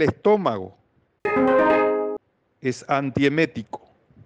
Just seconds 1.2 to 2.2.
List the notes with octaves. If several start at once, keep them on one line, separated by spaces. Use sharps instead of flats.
G#4
C4
C5
D#4
G#4